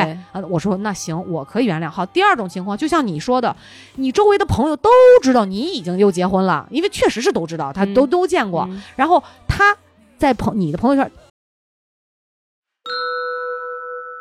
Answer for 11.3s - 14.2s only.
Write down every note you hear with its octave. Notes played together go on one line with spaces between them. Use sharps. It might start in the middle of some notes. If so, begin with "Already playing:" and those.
B4 E6 F#6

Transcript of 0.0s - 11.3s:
对啊，我说那行，我可以原谅。好，第二种情况，就像你说的，你周围的朋友都知道你已经又结婚了，因为确实是都知道，他嗯都、都见过。嗯然后他在朋你的朋友圈，